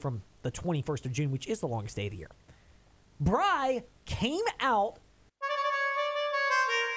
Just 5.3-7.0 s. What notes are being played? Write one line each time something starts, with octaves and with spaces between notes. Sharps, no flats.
C#5
D5
C#5
D5
C#5
D5
D5
C#5
C5
A#4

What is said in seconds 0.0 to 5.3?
from the 21st of June, which is the longest day of the year. Bry came out,